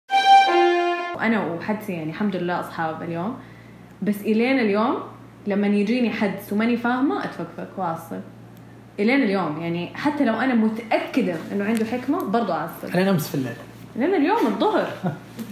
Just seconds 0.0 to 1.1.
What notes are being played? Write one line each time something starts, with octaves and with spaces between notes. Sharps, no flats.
G5
F4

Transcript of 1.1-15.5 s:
وأنا وحدسي يعني الحمد لله أصحاب اليوم. بس إلين اليوم لما يجيني حدس وماني فاهمة أتفكفك وأعصب إلين اليوم يعني حتى لو أنا متأكدة إنه عنده حكمة برضو أعصب علينا أمس في الليل. لين اليوم الظهر.